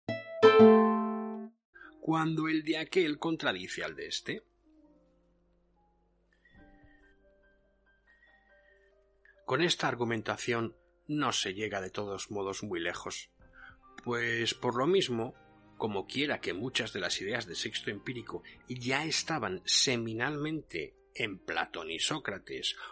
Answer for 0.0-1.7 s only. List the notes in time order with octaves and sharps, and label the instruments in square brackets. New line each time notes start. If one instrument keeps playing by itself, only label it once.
[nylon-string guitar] E5
[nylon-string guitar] C4 C5 [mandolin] A4 G5 C6
[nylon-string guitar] A3 G4 F5